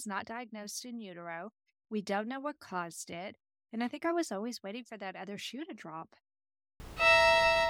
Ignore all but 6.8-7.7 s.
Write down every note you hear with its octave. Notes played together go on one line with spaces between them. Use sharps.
E5 A#5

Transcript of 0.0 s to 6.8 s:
not diagnosed in utero. We don't know what caused it. And I think I was always waiting for that other shoe to drop.